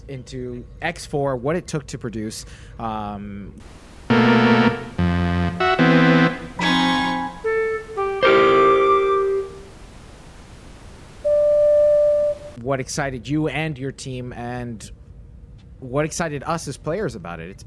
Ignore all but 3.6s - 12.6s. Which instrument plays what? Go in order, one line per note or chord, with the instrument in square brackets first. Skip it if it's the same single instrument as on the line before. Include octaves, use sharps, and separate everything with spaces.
[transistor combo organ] B2 A3 A#3
F2
F#4 E5
E3 B3 C4
[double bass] F3 C4 [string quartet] D#4 C#6 [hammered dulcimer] G#5 B5
[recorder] A4
G4
[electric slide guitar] G4 A#4 C5 [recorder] D6
[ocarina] D5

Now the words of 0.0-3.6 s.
into X4, what it took to produce, um,